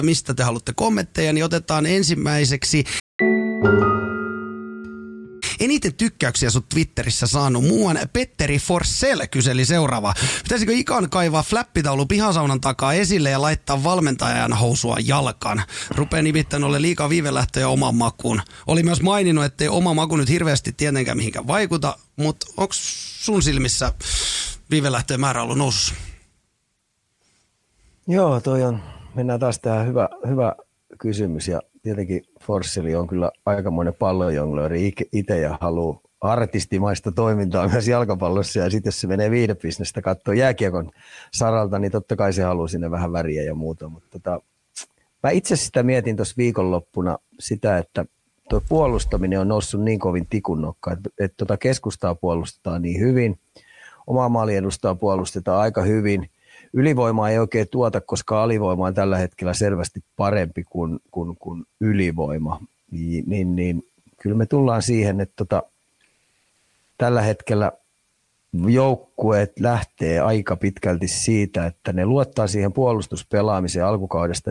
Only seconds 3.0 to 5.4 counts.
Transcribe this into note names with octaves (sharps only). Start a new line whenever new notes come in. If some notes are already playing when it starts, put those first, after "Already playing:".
A3 F#4 B6
G#2 G4 F6
D#6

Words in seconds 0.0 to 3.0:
mistä te haluatte kommentteja, niin otetaan ensimmäiseksi